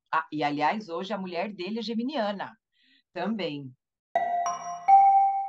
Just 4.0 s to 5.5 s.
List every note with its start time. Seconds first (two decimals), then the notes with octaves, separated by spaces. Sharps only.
4.15 F5
4.46 C6
4.88 G5